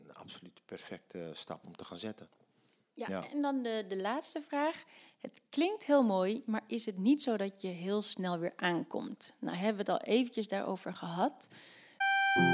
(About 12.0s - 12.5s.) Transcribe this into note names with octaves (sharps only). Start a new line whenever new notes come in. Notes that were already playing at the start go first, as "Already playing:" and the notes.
Already playing: G5
C3 F3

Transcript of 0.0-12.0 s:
een absoluut perfecte stap om te gaan zetten. Ja, en dan de, de laatste vraag. Het klinkt heel mooi, maar is het niet zo dat je heel snel weer aankomt? Nou, hebben we het al eventjes daarover gehad.